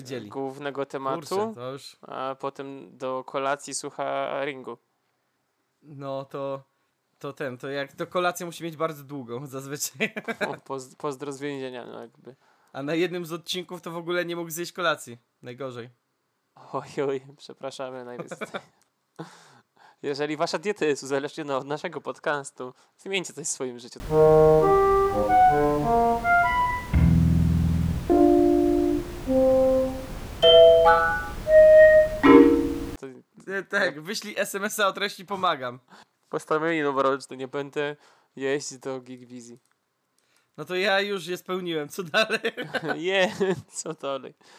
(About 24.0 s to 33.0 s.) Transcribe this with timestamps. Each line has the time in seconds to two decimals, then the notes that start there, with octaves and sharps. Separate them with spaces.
24.09 D#3
24.62 G4
25.11 G#2
25.29 F#5
25.48 D3
25.83 A#3
26.24 F5
26.44 B5
26.93 B1 E2
28.10 D4 F4
29.28 C4
30.42 B4 E5 G7
30.85 G#5 D6 E6 F#6
31.47 D#5
32.23 C#4 D4 E4 G4 A#4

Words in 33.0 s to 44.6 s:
To E, Tak, wyślij SMS-a o treści pomagam. postanowienie noworoczne, nie będę jeździć do Gigwizji. No to ja już je spełniłem, co dalej? Je, co dalej.